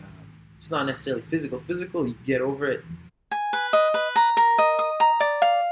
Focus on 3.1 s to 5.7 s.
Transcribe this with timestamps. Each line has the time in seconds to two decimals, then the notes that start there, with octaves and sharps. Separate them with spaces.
3.31 G#5
3.53 B4
3.73 D#5
3.94 B4
4.16 A#5
4.37 A#4
4.58 D#5
4.79 D#6
5.00 A#5
5.20 D5
5.42 F5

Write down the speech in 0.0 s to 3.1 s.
Uh, it's not necessarily physical. Physical, you get over it,